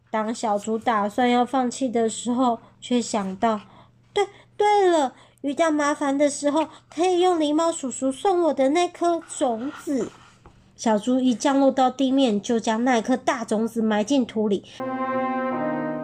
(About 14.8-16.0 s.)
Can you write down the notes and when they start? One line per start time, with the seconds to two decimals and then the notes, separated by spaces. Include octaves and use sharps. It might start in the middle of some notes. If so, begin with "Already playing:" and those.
Already playing: B2 B3 C4 F4
15.11 B2 B3 F4
15.51 D#3 B3 D4 D#4 F4